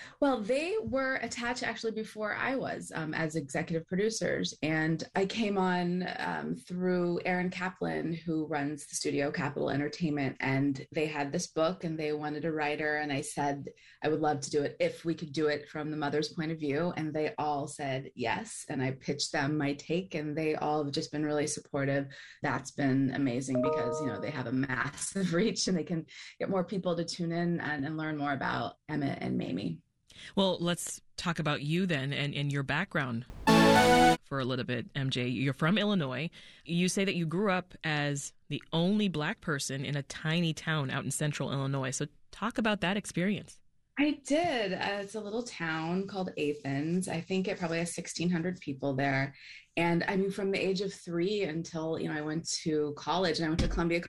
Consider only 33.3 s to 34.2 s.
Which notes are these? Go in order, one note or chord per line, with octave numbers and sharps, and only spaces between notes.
A2 E3 A3 C#4 A5
E3 B3 F#5